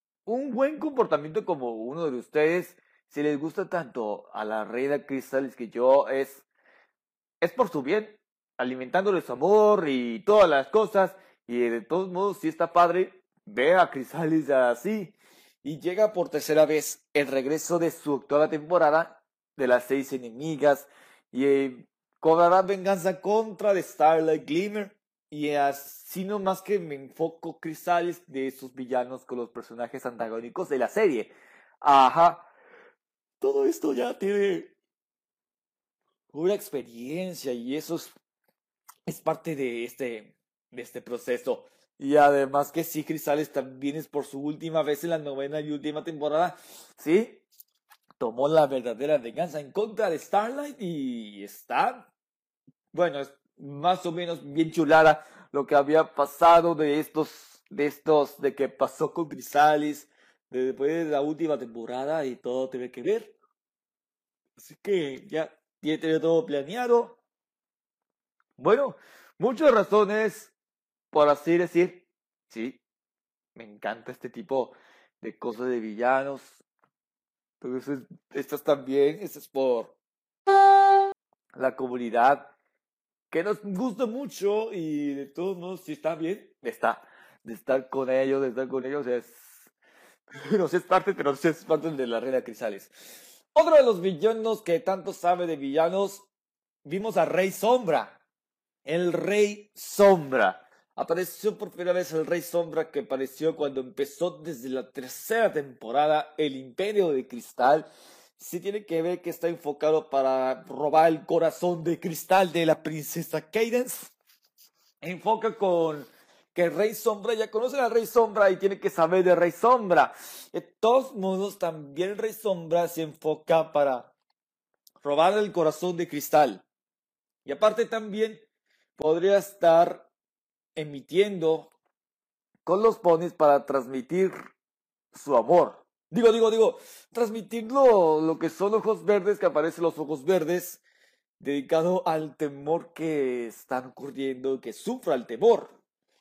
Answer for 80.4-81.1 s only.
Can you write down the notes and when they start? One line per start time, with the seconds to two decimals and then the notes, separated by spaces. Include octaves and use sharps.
80.48 G4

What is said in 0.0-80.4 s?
Un buen comportamiento como uno de ustedes, si les gusta tanto a la reina Crisalis que yo, es, es por su bien alimentándole su amor y todas las cosas. Y de todos modos, si está padre, ve a Crisalis así. Y llega por tercera vez el regreso de su octava temporada de las seis enemigas. Y eh, cobrará venganza contra de Starlight Glimmer. Y así más que me enfoco Crisalis de esos villanos con los personajes antagónicos de la serie. Ajá. Todo esto ya tiene una experiencia y esos es parte de este, de este proceso. Y además que sí, Crisales también es por su última vez en la novena y última temporada. Sí, tomó la verdadera venganza en contra de Starlight y está, bueno, es más o menos bien chulada lo que había pasado de estos, de estos, de que pasó con Crisales después de la última temporada y todo tiene que ver. Así que ya tiene todo planeado. Bueno, muchas razones, por así decir, sí, me encanta este tipo de cosas de villanos. Entonces, estas también, esto es por